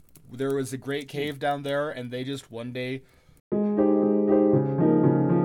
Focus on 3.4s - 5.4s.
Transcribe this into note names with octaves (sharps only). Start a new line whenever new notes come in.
G#3
D#4 G4 C5
G#3
D#4 G4 C5
C#3
F3 A#3 D#4 A#4
C#3
F3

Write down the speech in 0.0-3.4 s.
There was a great cave down there, and they just one day